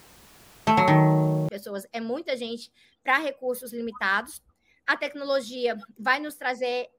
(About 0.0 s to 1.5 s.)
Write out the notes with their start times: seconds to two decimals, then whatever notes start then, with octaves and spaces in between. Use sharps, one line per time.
0.67 A3
0.77 F#3
0.88 D#3